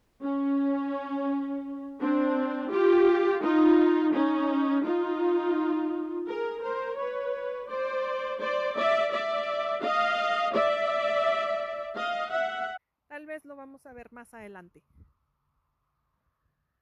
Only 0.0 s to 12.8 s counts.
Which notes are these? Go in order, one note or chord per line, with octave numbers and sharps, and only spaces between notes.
C#4
C4 D4
F4 G4
D#4 F4
C#4 D#4
D#4 F4
G#4 A#4
A#4 C5
B4 C#5
C5 D5
C5 D5
D5 E5
D5 E5
D#5 F5
D5 E5
D#5 F5
E5 F#5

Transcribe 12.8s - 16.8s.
Tal vez lo vamos a ver más adelante.